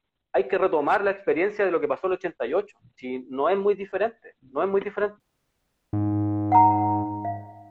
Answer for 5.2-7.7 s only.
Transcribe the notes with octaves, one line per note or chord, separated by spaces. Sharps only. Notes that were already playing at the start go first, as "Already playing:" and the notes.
G#2
F#5 A#5
F5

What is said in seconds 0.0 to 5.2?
hay que retomar la experiencia de lo que pasó en el 88. Si no es muy diferente, no es muy diferente.